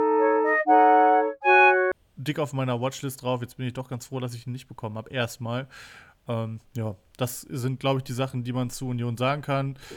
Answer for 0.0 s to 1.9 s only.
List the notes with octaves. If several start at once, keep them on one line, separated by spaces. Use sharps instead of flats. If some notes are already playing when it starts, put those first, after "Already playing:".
Already playing: D#4 A4
C#5
D#5
D#4 A4 C#5 F#5
F#4 C#5 G#5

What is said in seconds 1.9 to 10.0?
dick auf meiner Watchlist drauf. Jetzt bin ich doch ganz froh, dass ich ihn nicht bekommen habe. Erstmal. Ähm, ja, das sind, glaube ich, die Sachen, die man zu Union sagen kann.